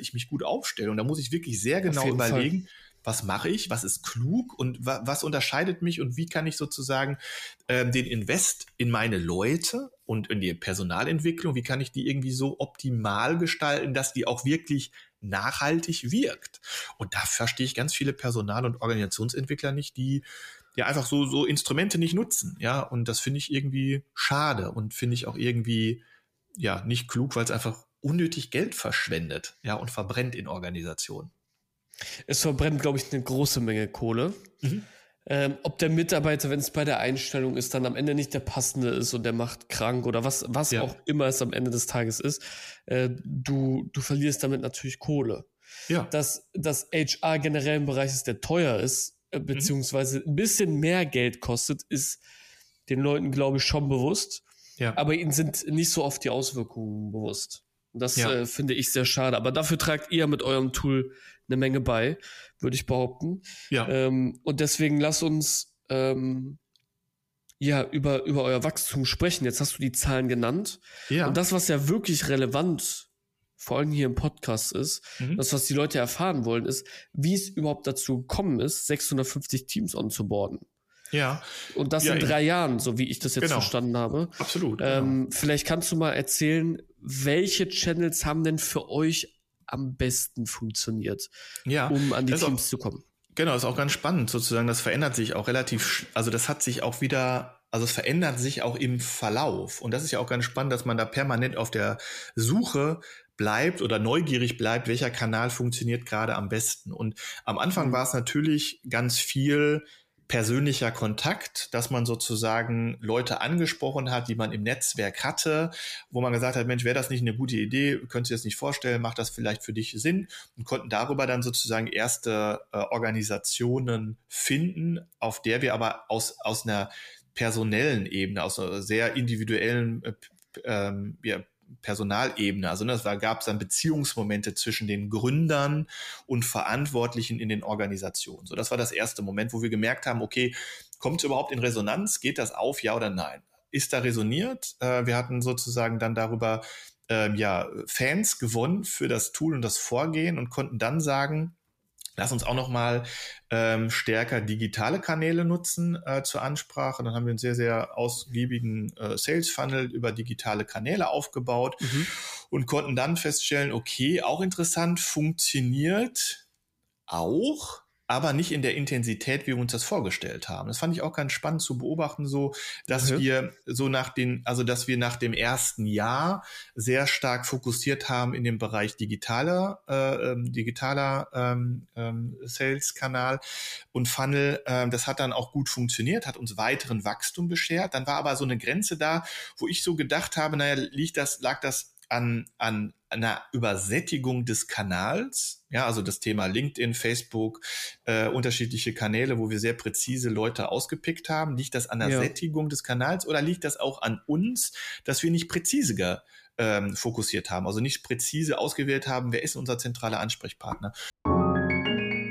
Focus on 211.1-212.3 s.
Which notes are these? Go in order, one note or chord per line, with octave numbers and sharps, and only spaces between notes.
F2 C#3 F#3 C#6
D#6
G#6
C#7
A#2 G#3 F7
D#7
C#7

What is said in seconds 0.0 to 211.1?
ich mich gut aufstelle. Und da muss ich wirklich sehr genau überlegen, was mache ich, was ist klug und wa was unterscheidet mich und wie kann ich sozusagen äh, den Invest in meine Leute und in die Personalentwicklung, wie kann ich die irgendwie so optimal gestalten, dass die auch wirklich nachhaltig wirkt. Und da verstehe ich ganz viele Personal- und Organisationsentwickler nicht, die ja einfach so, so Instrumente nicht nutzen. Ja, und das finde ich irgendwie schade und finde ich auch irgendwie, ja, nicht klug, weil es einfach unnötig Geld verschwendet, ja, und verbrennt in Organisationen. Es verbrennt, glaube ich, eine große Menge Kohle. Mhm ähm, ob der Mitarbeiter, wenn es bei der Einstellung ist, dann am Ende nicht der passende ist und der macht krank oder was, was ja. auch immer es am Ende des Tages ist, äh, du, du verlierst damit natürlich Kohle. Ja. Dass das HR generell ein Bereich ist, der teuer ist, äh, mhm. beziehungsweise ein bisschen mehr Geld kostet, ist den Leuten, glaube ich, schon bewusst. Ja. Aber ihnen sind nicht so oft die Auswirkungen bewusst. Das ja. äh, finde ich sehr schade. Aber dafür tragt ihr mit eurem Tool eine Menge bei, würde ich behaupten. Ja. Ähm, und deswegen lass uns ähm, ja über, über euer Wachstum sprechen. Jetzt hast du die Zahlen genannt. Ja. Und das, was ja wirklich relevant vor allem hier im Podcast ist, mhm. das, was die Leute erfahren wollen, ist, wie es überhaupt dazu gekommen ist, 650 Teams onzuboarden. Ja. Und das ja, in drei Jahren, so wie ich das jetzt genau. verstanden habe. Absolut. Ähm, genau. Vielleicht kannst du mal erzählen, welche Channels haben denn für euch am besten funktioniert, ja, um an die Teams auch, zu kommen? Genau, ist auch ganz spannend sozusagen. Das verändert sich auch relativ, also das hat sich auch wieder also es verändert sich auch im Verlauf. Und das ist ja auch ganz spannend, dass man da permanent auf der Suche bleibt oder neugierig bleibt, welcher Kanal funktioniert gerade am besten. Und am Anfang mhm. war es natürlich ganz viel persönlicher Kontakt, dass man sozusagen Leute angesprochen hat, die man im Netzwerk hatte, wo man gesagt hat, Mensch, wäre das nicht eine gute Idee, könntest du dir das nicht vorstellen, macht das vielleicht für dich Sinn? Und konnten darüber dann sozusagen erste äh, Organisationen finden, auf der wir aber aus, aus einer personellen Ebene, aus einer sehr individuellen äh, ähm, ja, Personalebene. Also ne, da gab es dann Beziehungsmomente zwischen den Gründern und Verantwortlichen in den Organisationen. So, das war das erste Moment, wo wir gemerkt haben, okay, kommt es überhaupt in Resonanz? Geht das auf, ja oder nein? Ist da resoniert? Äh, wir hatten sozusagen dann darüber ähm, ja Fans gewonnen für das Tool und das Vorgehen und konnten dann sagen, Lass uns auch noch mal ähm, stärker digitale Kanäle nutzen äh, zur Ansprache. Dann haben wir einen sehr, sehr ausgiebigen äh, Sales Funnel über digitale Kanäle aufgebaut mhm. und konnten dann feststellen, okay, auch interessant, funktioniert auch aber nicht in der Intensität, wie wir uns das vorgestellt haben. Das fand ich auch ganz spannend zu beobachten, so, dass mhm. wir so nach den, also dass wir nach dem ersten Jahr sehr stark fokussiert haben in dem Bereich digitaler, äh, ähm, digitaler ähm, ähm, Sales-Kanal und Funnel. Ähm, das hat dann auch gut funktioniert, hat uns weiteren Wachstum beschert. Dann war aber so eine Grenze da, wo ich so gedacht habe, naja, liegt das, lag das an, an einer Übersättigung des Kanals, ja, also das Thema LinkedIn, Facebook, äh, unterschiedliche Kanäle, wo wir sehr präzise Leute ausgepickt haben. Liegt das an der ja. Sättigung des Kanals oder liegt das auch an uns, dass wir nicht präzise ähm, fokussiert haben, also nicht präzise ausgewählt haben, wer ist unser zentraler Ansprechpartner.